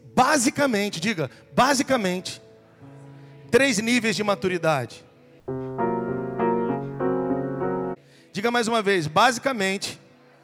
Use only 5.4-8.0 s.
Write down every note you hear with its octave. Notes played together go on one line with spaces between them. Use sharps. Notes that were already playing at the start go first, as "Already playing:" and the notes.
C3
F#3 A#3 F4 A#4
C3
F#3 A#3 F4 A#4
C#3
F#3 C4 F#4 A#4
C#3
F#3 C4 F#4 A#4